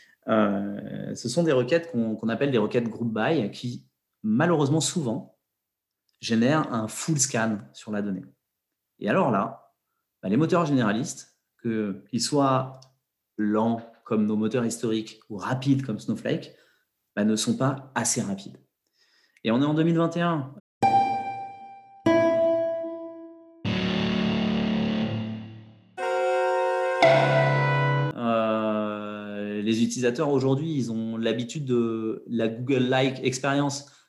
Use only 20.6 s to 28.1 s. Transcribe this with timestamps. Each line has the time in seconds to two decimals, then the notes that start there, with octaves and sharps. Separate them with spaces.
20.83 G5
22.06 E4
23.65 A2 F#3
25.99 F#4 A#4 C5
27.02 C#3 D#4 B4 E5